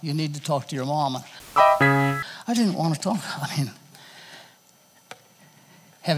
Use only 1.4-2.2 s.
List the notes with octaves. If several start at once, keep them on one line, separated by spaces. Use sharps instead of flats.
D#5 E5 G5 B5 D6 E6
C#3 G#4 G#6 B6